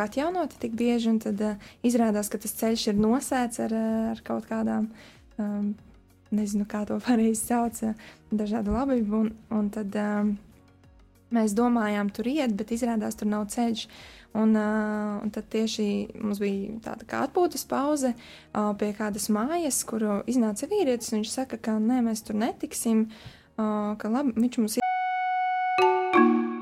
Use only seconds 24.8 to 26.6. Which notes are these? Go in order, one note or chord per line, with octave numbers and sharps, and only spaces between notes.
F#5
F#4 A5
A#3 D#4 F4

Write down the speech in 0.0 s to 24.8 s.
atjaunoti tik bieži, un tad izrādās, ka tas ceļš ir nosēts ar, ar kaut kādām. Um, nezinu, kā to pareizi sauc, dažādu labību, un, un tad um, mēs domājām tur iet, bet izrādās tur nav ceļš. Un, uh, un tad tieši mums bija tāda kā atpūtas pauze uh, pie kādas mājas, kuru iznāca vīrietis. Viņš saka, ka nē, mēs tur netiksim. Uh, ka labi, viņš mums